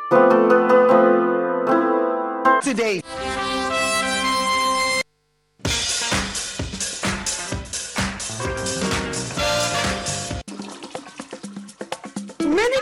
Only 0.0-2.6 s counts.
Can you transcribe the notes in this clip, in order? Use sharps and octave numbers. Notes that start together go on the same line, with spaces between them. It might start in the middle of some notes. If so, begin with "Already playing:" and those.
Already playing: D5
F3 A3 B3 C4 B4
A3 A4
B3 B4
B3 B4
F3 A3 C4
A3 C4 E4
C4 E4 C5